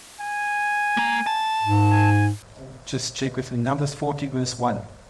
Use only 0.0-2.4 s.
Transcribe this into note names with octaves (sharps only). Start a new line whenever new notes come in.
G#5
A#3 A#5
A5
G#2
G#5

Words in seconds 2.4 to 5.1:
Just check with me. Numbers 40, verse 1.